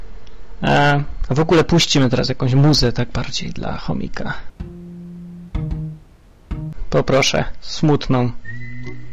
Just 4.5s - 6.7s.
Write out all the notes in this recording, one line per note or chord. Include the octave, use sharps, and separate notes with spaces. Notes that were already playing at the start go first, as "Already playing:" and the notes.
F3
D#3
D#3
D#3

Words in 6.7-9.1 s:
Poproszę, smutną.